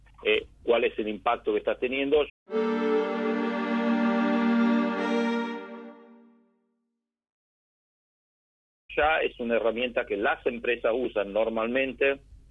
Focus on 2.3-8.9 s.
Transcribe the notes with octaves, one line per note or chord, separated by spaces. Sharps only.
G3 A#3 D4 A4
A#4